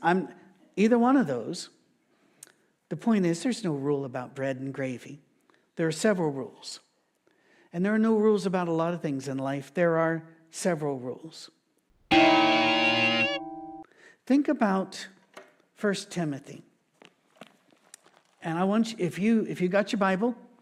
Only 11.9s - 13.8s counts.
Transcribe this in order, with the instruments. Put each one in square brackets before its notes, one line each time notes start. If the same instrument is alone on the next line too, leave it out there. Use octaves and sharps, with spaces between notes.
[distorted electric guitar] A#2 [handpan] D#4 E4 [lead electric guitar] C#5 [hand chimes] G5